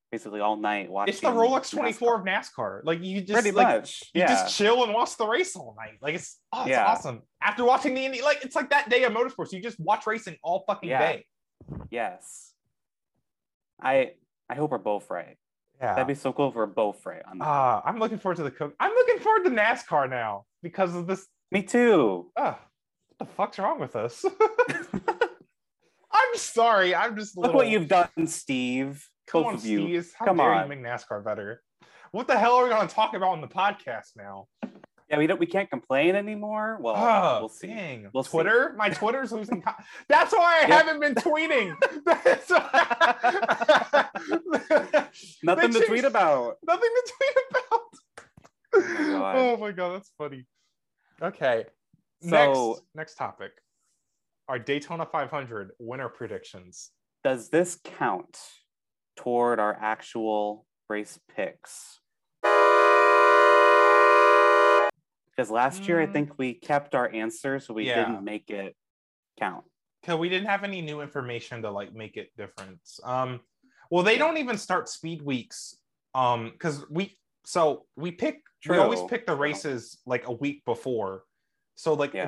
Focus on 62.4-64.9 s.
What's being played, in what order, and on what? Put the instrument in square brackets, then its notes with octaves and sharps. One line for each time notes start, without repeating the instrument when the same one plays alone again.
[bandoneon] F4 G#4 B4 D5 D#5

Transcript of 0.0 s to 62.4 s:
basically all night watching. it's the Rolex 24 NASCAR. of NASCAR. Like you just Pretty like much. you Yeah. just chill and watch the race all night. Like it's oh, it's Yeah. awesome. After watching the Indy, like it's like that day of motorsports. You just watch racing all fucking Yeah. day. yes. I I hope we're both right. Yeah. That'd be so cool if we're both right on that. Ah, I'm looking forward to the cook. I'm looking forward to NASCAR now because of this. Me too. Ah, what the fuck's wrong with us? I'm sorry. I'm just a Look little- what you've done, Steve. Come Both on, of you. Steve. How Come dare on. you make NASCAR better? What the hell are we going to talk about on the podcast now? Yeah, we don't. We can't complain anymore. Well, Oh, we'll see. dang. We'll see. Twitter? My Twitter's losing. Co- That's why I Yeah. haven't been tweeting. That's why- Nothing to tweet about. Nothing to tweet about. Oh my God. Oh my god, that's funny. Okay. So- next, next topic. Our Daytona 500 winner predictions. Does this count toward our actual race picks?